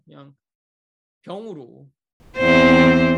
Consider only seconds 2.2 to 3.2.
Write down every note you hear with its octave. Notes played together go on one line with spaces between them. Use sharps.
E2 C4 C5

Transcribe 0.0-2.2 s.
그냥 병으로